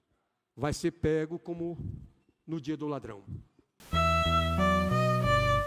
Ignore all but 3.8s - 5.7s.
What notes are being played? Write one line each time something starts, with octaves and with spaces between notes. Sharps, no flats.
E2 E5
E2
F#3 D5
B2 D#5
G1 D5